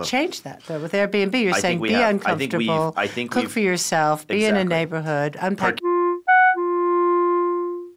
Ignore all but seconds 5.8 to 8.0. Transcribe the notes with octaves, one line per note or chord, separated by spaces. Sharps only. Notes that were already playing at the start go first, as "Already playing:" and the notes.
F4
F#5
F4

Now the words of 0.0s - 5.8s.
changed that though with Airbnb. You're I saying we be have. I think we've- uncomfortable, I think cook we've- for yourself, be in a neighborhood, unpack